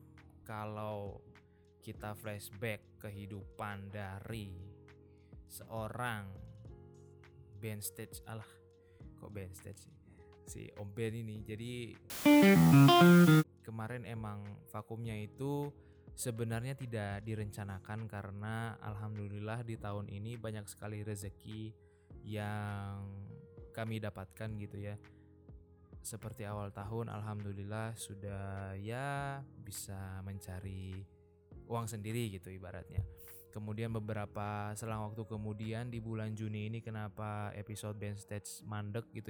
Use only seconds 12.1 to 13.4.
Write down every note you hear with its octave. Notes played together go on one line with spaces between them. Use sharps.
D4
G3
E2
C#3
F4
F3
D#3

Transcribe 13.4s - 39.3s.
kemarin emang vakumnya itu sebenarnya tidak direncanakan karena alhamdulillah di tahun ini banyak sekali rezeki yang kami dapatkan gitu ya. Seperti awal tahun alhamdulillah sudah ya bisa mencari uang sendiri gitu ibaratnya. Kemudian beberapa selang waktu kemudian di bulan Juni ini kenapa episode band stage mandek gitu